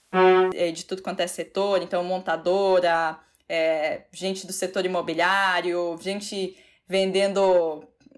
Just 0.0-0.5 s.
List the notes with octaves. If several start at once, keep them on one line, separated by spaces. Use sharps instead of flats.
F#3